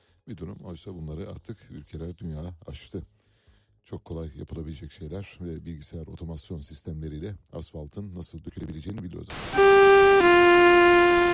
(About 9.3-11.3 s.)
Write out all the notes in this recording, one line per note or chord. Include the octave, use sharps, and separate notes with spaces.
G4
F4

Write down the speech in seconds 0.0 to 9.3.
bir durum. Oysa bunları artık ülkeler dünya aştı. Çok kolay yapılabilecek şeyler ve bilgisayar otomasyon sistemleriyle asfaltın nasıl dökülebileceğini biliyoruz.